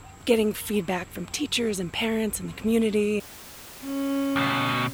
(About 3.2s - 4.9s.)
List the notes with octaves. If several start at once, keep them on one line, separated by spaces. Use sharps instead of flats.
C#4
D2 B2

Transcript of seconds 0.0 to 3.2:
getting feedback from teachers and parents and the community.